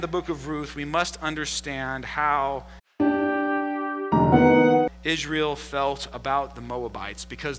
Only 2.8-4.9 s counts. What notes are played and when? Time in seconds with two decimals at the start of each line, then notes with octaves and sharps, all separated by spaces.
3.00 D4 G4
4.12 F1 D3 A#5
4.32 D#3 B3 D#4 F#5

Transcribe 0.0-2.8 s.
the book of Ruth, we must understand how